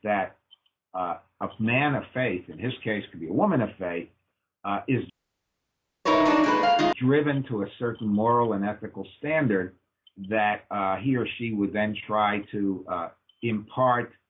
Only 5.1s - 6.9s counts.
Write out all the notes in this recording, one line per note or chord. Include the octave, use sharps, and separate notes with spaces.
D#4 E4 A#4 B4 C#5
F#3 G3 D4 D#4
A#2 G#3 B4
F5
G#3 D#4 F4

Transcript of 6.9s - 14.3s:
driven to a certain moral and ethical standard that uh, he or she would then try to uh, impart